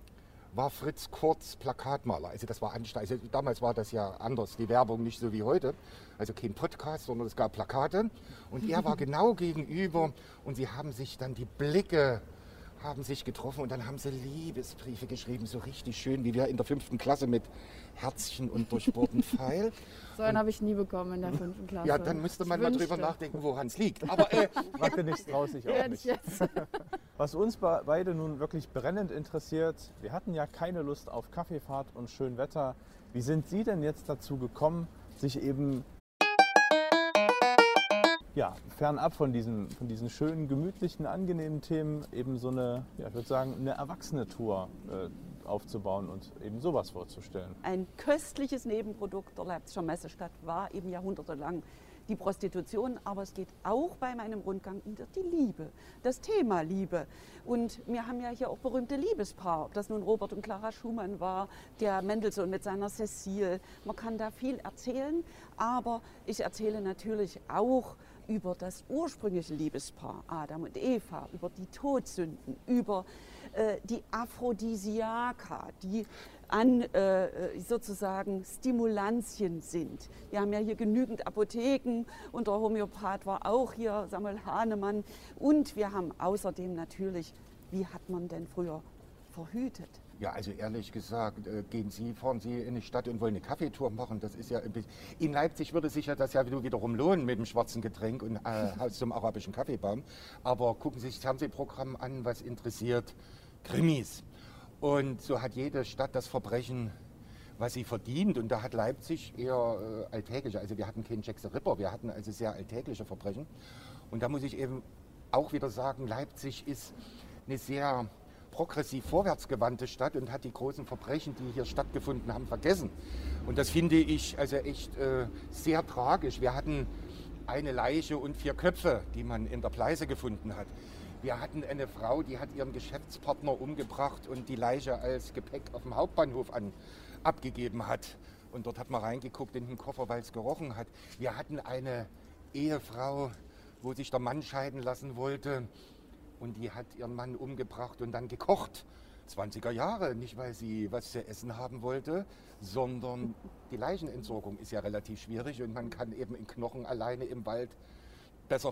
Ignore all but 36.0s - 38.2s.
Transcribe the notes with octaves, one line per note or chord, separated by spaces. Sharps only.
G#4
G5
G#5
D#4
E4
G#3
B4
B3
A#4
G5
G#3
E4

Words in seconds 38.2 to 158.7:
ja, fernab von diesen, von diesen schönen, gemütlichen, angenehmen Themen eben so eine, ja, ich würde sagen, eine erwachsene Tour äh, aufzubauen und eben sowas vorzustellen? Ein köstliches Nebenprodukt der Leipziger Messestadt war eben jahrhundertelang die Prostitution, aber es geht auch bei meinem Rundgang um die Liebe, das Thema Liebe. Und wir haben ja hier auch berühmte Liebespaar, ob das nun Robert und Clara Schumann war, der Mendelssohn mit seiner Cecile. Man kann da viel erzählen, aber ich erzähle natürlich auch über das ursprüngliche Liebespaar Adam und Eva, über die Todsünden, über äh, die Aphrodisiaka, die an äh, sozusagen Stimulantien sind. Wir haben ja hier genügend Apotheken und der Homöopath war auch hier, Samuel Hahnemann. Und wir haben außerdem natürlich, wie hat man denn früher verhütet? Ja, also ehrlich gesagt, äh, gehen Sie, fahren Sie in die Stadt und wollen eine Kaffeetour machen. Das ist ja ein bisschen. In Leipzig würde sich ja das ja wiederum lohnen mit dem schwarzen Getränk und äh, zum arabischen Kaffeebaum. Aber gucken Sie sich das Fernsehprogramm an, was interessiert Krimis. Und so hat jede Stadt das Verbrechen, was sie verdient. Und da hat Leipzig eher äh, alltägliche. Also wir hatten keinen Jack the Ripper, wir hatten also sehr alltägliche Verbrechen. Und da muss ich eben auch wieder sagen, Leipzig ist eine sehr progressiv vorwärtsgewandte Stadt und hat die großen Verbrechen, die hier stattgefunden haben, vergessen. Und das finde ich also echt äh, sehr tragisch. Wir hatten eine Leiche und vier Köpfe, die man in der Pleiße gefunden hat. Wir hatten eine Frau, die hat ihren Geschäftspartner umgebracht und die Leiche als Gepäck auf dem Hauptbahnhof an, abgegeben hat. Und dort hat man reingeguckt in den Koffer, weil es gerochen hat. Wir hatten eine Ehefrau, wo sich der Mann scheiden lassen wollte und die hat ihren Mann umgebracht und dann gekocht. 20er Jahre, nicht weil sie was zu essen haben wollte, sondern die Leichenentsorgung ist ja relativ schwierig und man kann eben einen Knochen alleine im Wald besser